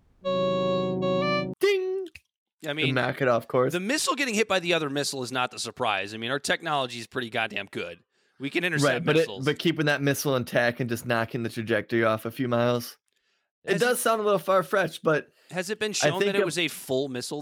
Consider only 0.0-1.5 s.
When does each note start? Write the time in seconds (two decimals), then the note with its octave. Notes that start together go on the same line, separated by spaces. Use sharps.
0.24 E2 C3 D#3 F#3 C#5
1.02 C#5
1.21 D5